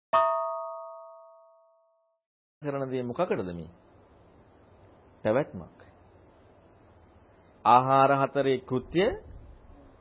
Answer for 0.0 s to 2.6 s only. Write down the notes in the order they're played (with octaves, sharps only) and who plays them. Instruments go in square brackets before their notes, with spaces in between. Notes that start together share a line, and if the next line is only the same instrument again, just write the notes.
[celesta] E5 A#5 C#6 D#6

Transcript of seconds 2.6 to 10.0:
කරන දේ මොකකටද මේ? පැවැත්මක්. ආහාර හතරේ කෘත්‍ය